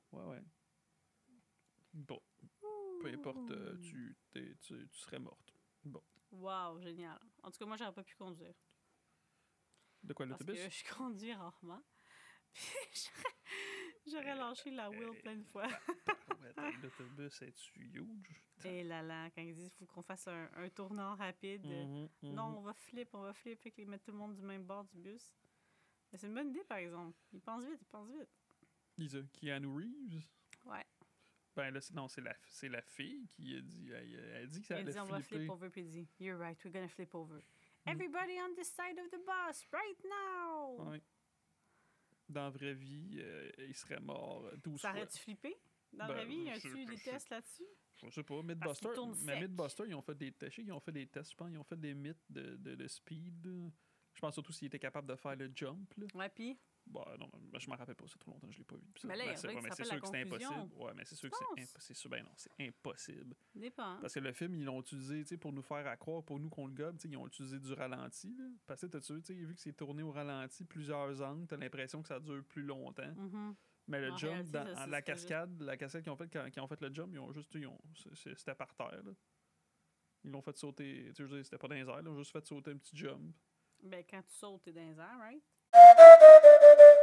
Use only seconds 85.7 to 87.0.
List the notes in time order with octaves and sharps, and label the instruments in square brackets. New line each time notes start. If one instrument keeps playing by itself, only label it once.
[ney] F5
E5
D#5
D5
D5
D5